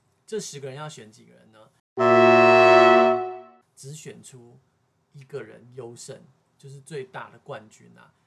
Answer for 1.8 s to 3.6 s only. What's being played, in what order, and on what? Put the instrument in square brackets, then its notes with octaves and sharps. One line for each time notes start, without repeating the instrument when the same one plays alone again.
[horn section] A#2 E5 [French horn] F#4